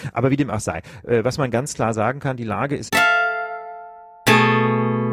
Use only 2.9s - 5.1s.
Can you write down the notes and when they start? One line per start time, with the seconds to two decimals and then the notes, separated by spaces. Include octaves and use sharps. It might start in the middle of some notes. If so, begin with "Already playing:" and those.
2.92 A4 E5 F5
4.27 B2 A3 G#4 A5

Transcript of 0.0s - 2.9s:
Aber wie dem auch sei, äh, was man ganz klar sagen kann, die Lage ist